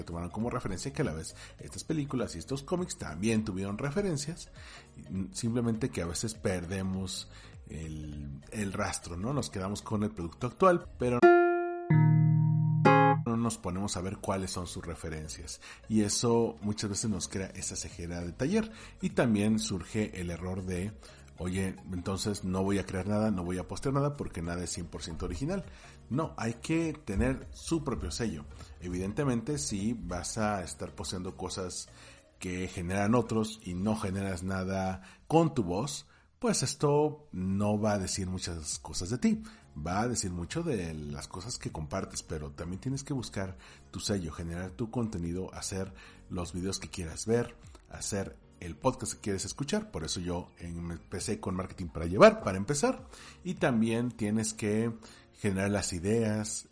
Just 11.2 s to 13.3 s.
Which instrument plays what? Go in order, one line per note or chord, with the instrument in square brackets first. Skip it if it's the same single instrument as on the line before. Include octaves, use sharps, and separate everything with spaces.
[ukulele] F4
[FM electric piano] A#2 D#3
[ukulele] C#4 G#4 C5